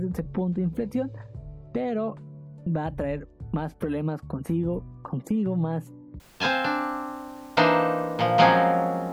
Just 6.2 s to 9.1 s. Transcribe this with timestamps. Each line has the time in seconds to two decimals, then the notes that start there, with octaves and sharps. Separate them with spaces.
6.40 C4 C5 F5 G#5 A5
6.64 D4
7.57 E3 A#3 D4 D#4 C5
8.19 A#2 F3
8.38 F3 F#3 G#3 A#3 C4 C#4